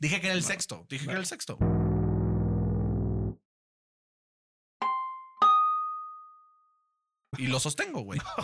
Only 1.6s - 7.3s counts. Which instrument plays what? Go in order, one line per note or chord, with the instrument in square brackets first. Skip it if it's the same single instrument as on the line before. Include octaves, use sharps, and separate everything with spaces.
[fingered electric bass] B1 G#2 E3
[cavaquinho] C6
D#6